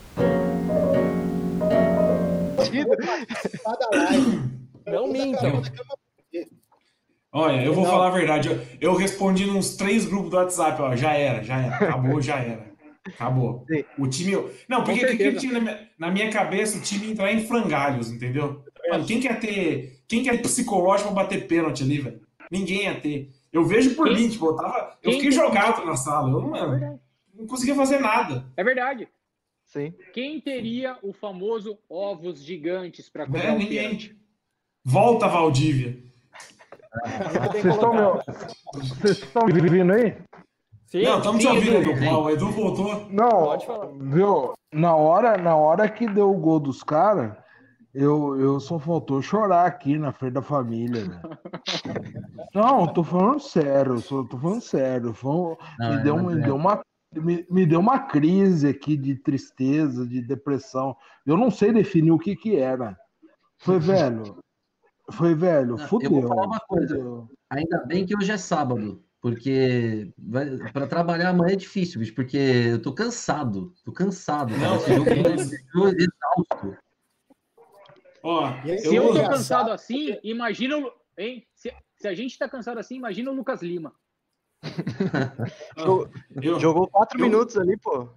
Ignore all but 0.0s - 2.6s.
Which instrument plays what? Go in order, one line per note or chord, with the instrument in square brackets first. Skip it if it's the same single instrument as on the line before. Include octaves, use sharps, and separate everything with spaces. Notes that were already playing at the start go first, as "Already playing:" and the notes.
[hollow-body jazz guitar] F2 C#3 F#3 A#3 [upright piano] B4 C#5
[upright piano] D#5
D5
C#5 D#5
[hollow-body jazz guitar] F2 C#3 F#3 A#3
[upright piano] D#5
[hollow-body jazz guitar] F2 C#3 F#3 A#3 [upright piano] D5 E5
[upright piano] D#5
C5 D5